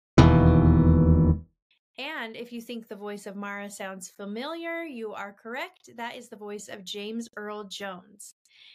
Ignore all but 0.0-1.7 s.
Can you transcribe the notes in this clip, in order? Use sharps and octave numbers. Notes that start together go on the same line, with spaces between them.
E1 D#2 B2 E3